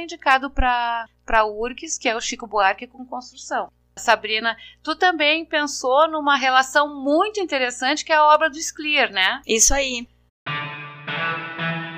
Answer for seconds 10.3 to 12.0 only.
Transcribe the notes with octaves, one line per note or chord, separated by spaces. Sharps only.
D3
D3
E3
E3